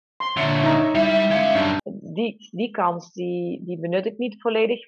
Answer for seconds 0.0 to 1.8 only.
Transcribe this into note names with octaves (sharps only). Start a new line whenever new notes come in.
C6
A#2 D3 F4 C#5 E5
D#4 A#5
G3 E4 E5
G#3 F5
F#2 G3 D4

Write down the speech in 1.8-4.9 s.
die, die kans, die, die benut ik niet volledig.